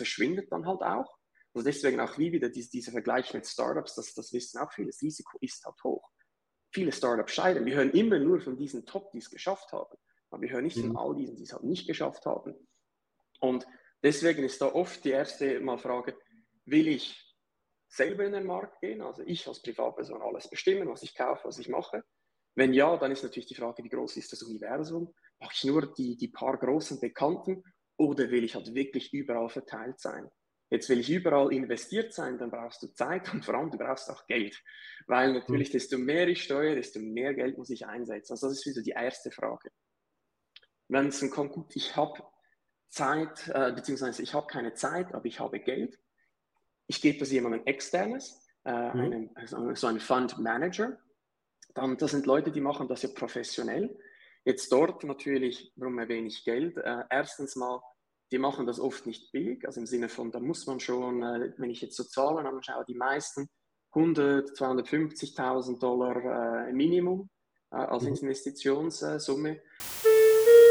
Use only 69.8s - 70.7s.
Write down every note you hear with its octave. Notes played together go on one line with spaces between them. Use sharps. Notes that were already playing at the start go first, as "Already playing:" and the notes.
A4
A#4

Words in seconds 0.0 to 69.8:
verschwindet dann halt auch. Also deswegen auch wie wieder diese, dieser Vergleich mit Startups, das, das wissen auch viele, das Risiko ist halt hoch. Viele Startups scheitern. Wir hören immer nur von diesen Top, die es geschafft haben. Aber wir hören nicht mhm. von all diesen, die es halt nicht geschafft haben. Und deswegen ist da oft die erste mal Frage, will ich selber in den Markt gehen, also ich als Privatperson alles bestimmen, was ich kaufe, was ich mache? Wenn ja, dann ist natürlich die Frage, wie groß ist das Universum? Mache ich nur die, die paar großen Bekannten oder will ich halt wirklich überall verteilt sein? Jetzt will ich überall investiert sein, dann brauchst du Zeit und vor allem du brauchst auch Geld. Weil natürlich, desto mehr ich steuere, desto mehr Geld muss ich einsetzen. Also das ist wieder die erste Frage. Wenn es dann kommt, gut, ich habe Zeit, äh, beziehungsweise ich habe keine Zeit, aber ich habe Geld. Ich gebe das jemandem externes, äh, mhm. einem, also so ein Fund Manager. Dann, das sind Leute, die machen das ja professionell. Jetzt dort natürlich, warum erwähne ich Geld? Äh, erstens mal die machen das oft nicht billig, also im Sinne von, da muss man schon, äh, wenn ich jetzt so Zahlen anschaue, die meisten 100, 250.000 Dollar äh, Minimum äh, als mhm. Investitionssumme